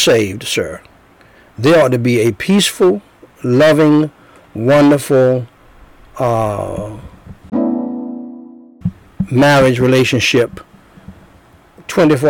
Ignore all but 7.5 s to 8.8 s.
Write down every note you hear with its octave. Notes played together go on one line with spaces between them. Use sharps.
A3 B3 C#4 D4 E4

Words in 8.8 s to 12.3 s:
marriage relationship 24